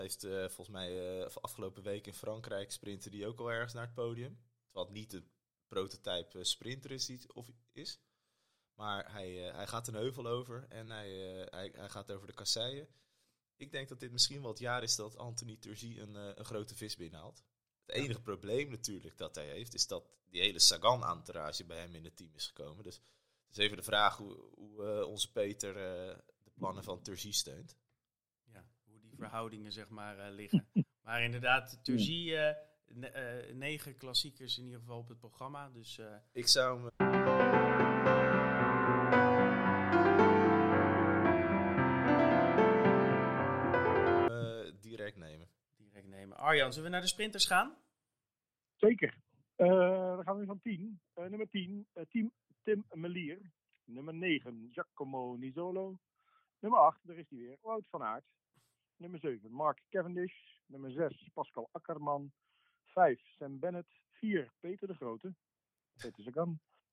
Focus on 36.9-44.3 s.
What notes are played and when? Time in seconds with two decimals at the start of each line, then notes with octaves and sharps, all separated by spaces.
37.00 C2 G3 G4
37.13 G3 G4
37.26 C2 C4 C5
37.40 B3 B4
37.53 C2 A3 A4
37.79 C2 A3 A4
38.06 C2 C4 C5
38.33 G3
38.59 B2
38.86 B2
39.12 G1 B3 B4
39.38 G2
39.66 G2
39.92 E3 F4
40.05 G4
40.18 G2 A3 A4
40.45 E3
40.72 G1
40.98 E3
41.25 F2 E4
41.52 G3
41.78 C3
42.04 B3 D4
42.19 E4
42.31 F3 B3 F4
42.58 G3 A3 A4
42.85 C3 G3 G4
43.10 C3
43.37 G1
43.64 F2
43.74 B4
43.85 F2 A4
43.95 G4
44.06 F4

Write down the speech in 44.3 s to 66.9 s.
hem direct nemen. Direct nemen. Arjan, zullen we naar de sprinters gaan? Zeker. dan gaan we van 10. nummer 10, team Tim Melier. Nummer 9, Giacomo Nisolo. Nummer 8, daar is hij weer, Wout van Aert. Nummer 7, Mark Cavendish. Nummer 6, Pascal Akkerman. 5, Sam Bennett. 4, Peter de Grote. Peter Sagan.